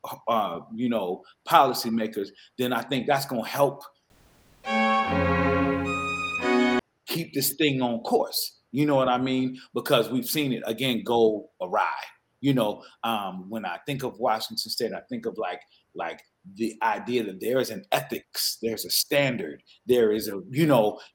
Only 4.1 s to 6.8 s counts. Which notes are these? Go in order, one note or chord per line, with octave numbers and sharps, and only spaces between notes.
A3 C#5 G5
F2 C#3 F3 C#4
D#6
B3 C#4 F#4 D#5 F#5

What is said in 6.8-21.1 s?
keep this thing on course. You know what i mean? Because we've seen it again go awry you know um, when i think of washington state i think of like like the idea that there is an ethics, there's a standard, there is a, you know,